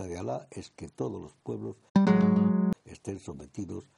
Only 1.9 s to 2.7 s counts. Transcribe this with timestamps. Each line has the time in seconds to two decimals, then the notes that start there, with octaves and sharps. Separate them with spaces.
1.96 G3
2.07 A1 F#3 G#3
2.22 G#2
2.36 G#2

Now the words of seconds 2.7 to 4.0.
estén sometidos